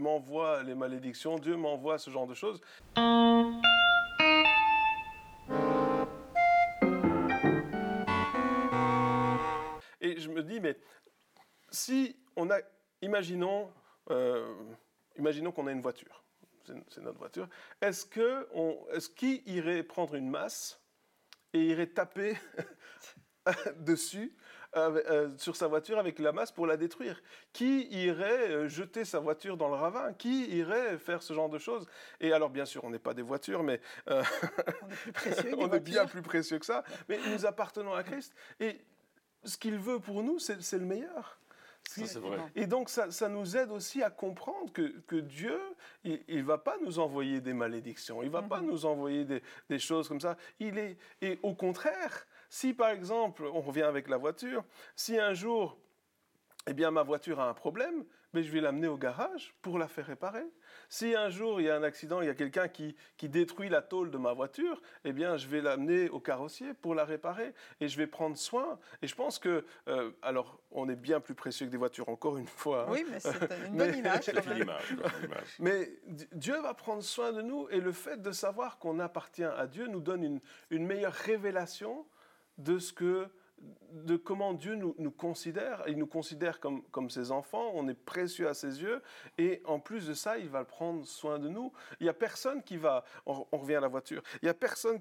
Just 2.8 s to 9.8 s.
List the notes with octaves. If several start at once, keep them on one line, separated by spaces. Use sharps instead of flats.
A#3
F5
D#4
A5
D3 D#3 G#3 C4
F5
F#3 C4 D#6 C7
F2 E3
G5 G6 A#6 D7
G#1 D3 E3 F#4 A#6
G3 A3 F#5
F#2 A3 D4 B5 C#6
E3 B3 C4
B2 D#3 B3